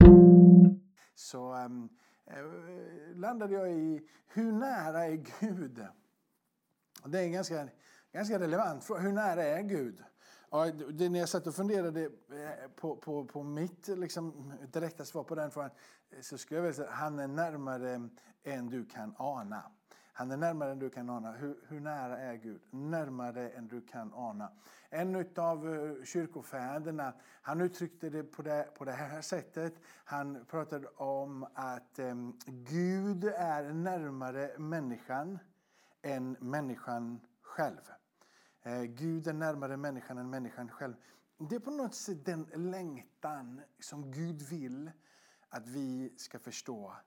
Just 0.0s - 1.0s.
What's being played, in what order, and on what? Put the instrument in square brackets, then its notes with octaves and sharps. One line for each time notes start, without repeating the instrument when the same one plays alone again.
[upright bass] F3 G3